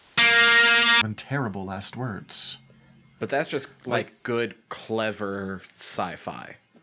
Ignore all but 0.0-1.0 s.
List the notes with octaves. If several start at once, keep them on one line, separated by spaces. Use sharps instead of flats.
A#3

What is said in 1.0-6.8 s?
been terrible last words." But that's just like, good, clever sci-fi.